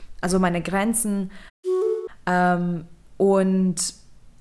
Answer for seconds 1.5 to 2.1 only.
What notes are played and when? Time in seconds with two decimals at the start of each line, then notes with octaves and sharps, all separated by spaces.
1.65 F#4
1.82 A4